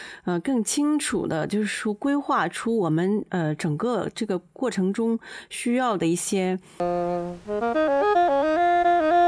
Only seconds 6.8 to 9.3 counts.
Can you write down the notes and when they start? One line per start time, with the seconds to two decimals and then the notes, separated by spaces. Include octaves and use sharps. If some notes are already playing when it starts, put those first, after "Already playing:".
Already playing: F3
7.47 G#3
7.61 A#3
7.74 D#4
7.88 C#4
8.02 G#4
8.15 F4
8.29 C#4
8.43 D#4
8.57 F4
8.84 F4
9.01 D#4
9.11 F4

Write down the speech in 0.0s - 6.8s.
呃更清楚的，就是说规划出我们呃整个这个过程中需要的一些